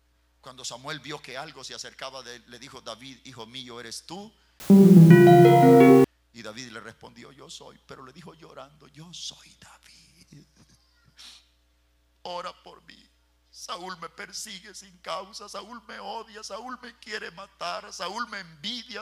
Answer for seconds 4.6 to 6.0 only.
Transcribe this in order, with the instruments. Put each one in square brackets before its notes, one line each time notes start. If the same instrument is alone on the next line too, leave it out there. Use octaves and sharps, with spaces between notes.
[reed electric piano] G3
F3
E3
[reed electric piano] C#3 [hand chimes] F4
[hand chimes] F5
A#4
C4
G4